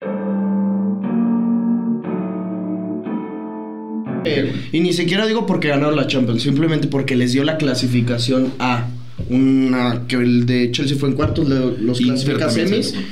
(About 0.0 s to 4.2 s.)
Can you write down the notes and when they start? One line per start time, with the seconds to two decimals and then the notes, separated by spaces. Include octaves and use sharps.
0.02 A2 G3 D4 A4 C5
1.04 D3 F#3 A#3
2.04 A2 F#3 A3 D#4
3.06 A3 D#4 A4
4.06 C3 F#3 A3 C4